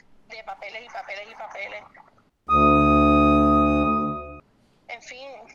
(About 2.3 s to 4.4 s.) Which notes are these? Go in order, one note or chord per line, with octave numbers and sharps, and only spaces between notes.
D2 D#6